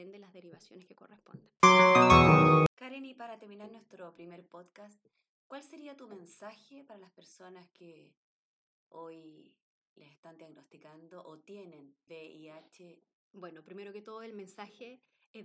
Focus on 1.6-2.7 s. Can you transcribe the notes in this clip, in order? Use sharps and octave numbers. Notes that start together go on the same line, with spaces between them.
F#3 C6 D6
F#3
B2 D#6
E6
E2 C#6 D#6
D#3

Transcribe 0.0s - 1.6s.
ende las derivaciones que correspondan.